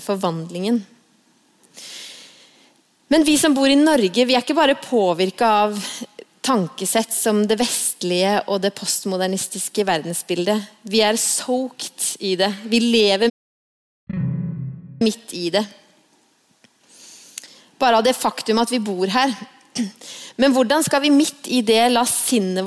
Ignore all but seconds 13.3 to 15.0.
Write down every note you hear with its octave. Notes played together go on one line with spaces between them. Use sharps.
C3 E3 F#3 G3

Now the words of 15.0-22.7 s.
midt i det. Bare av det faktum at vi bor her. Men hvordan skal vi midt i det la sinnet